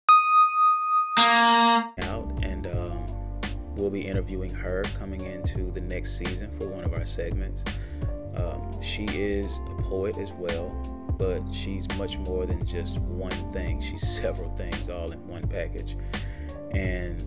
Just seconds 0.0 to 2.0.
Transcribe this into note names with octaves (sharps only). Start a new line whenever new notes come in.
D#6
A#3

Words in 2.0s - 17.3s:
out, and um, we'll be interviewing her coming into the next season for one of our segments. Um, she is a poet as well, but she's much more than just one thing. She's several things all in one package. And